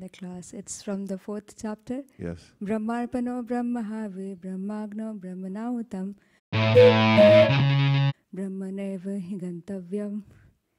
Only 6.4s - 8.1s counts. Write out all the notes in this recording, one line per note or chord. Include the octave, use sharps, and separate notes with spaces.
A2
A2 B4
G#2 D#5
A2
C#3
C#3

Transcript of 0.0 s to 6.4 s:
the class. It's from the fourth chapter. Yes. Brahmarpano Brahmahave Brahmagno Brahmanautam